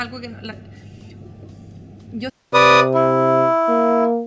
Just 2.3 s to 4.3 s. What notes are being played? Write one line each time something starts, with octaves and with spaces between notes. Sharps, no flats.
C3 B4 D5 D#6
E4
A#3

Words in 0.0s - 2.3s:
algo que. la- yo